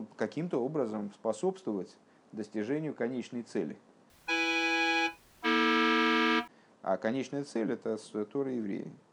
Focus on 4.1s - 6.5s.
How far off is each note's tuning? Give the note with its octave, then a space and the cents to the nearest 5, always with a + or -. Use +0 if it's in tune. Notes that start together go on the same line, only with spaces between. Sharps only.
E4 +5 B4 +0 G#5 -5
A#3 +45 E4 -35 A4 +0